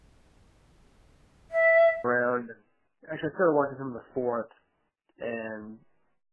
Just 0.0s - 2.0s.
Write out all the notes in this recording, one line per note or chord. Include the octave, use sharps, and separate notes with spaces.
E5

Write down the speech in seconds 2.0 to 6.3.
around. And actually, I started watching some of the fourth, and